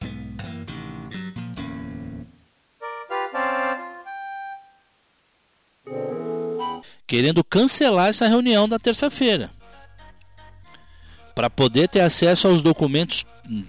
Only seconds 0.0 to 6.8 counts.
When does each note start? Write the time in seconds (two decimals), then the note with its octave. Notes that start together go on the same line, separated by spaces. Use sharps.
0.01 B1 G#2 F3 B3
0.43 F#2 E3 A#3
0.67 A1 C3 D#3
1.11 G2 F#3
1.36 A#2 F3
1.56 D1 E2 A#3 C#4
2.82 A#4 D5
3.10 F4 G4 B4 F5 F6
3.34 C4 C#4 C5 D5 F5 A5
3.79 F4
4.06 G5
5.87 B2 D3 C4 G#4
6.10 E3 B3 C#4 G#4 A#4
6.23 A4
6.59 E2 F#5 G5 B5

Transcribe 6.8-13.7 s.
querendo cancelar essa reunião da terça-feira. Para poder ter acesso aos documentos